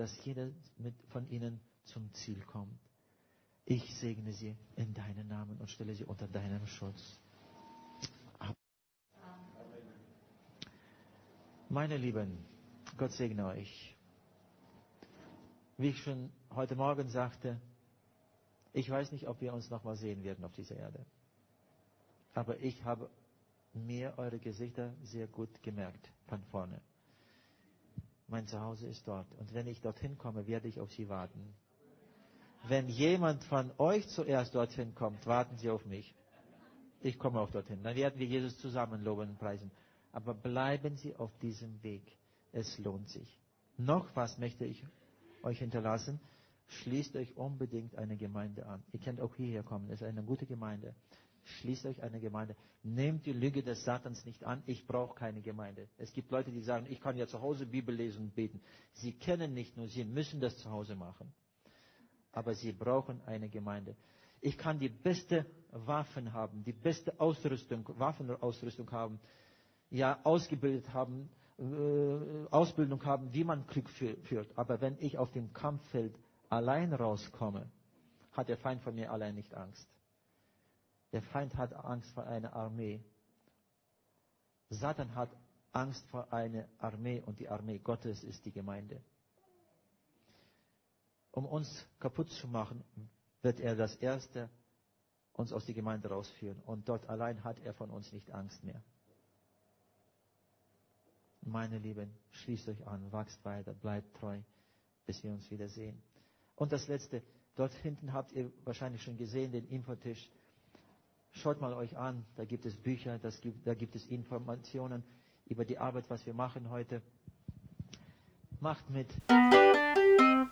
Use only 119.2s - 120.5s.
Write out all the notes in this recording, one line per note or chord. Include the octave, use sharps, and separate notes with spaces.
B3 A#4
D4 G4 B4
D4
G4
C4 D#5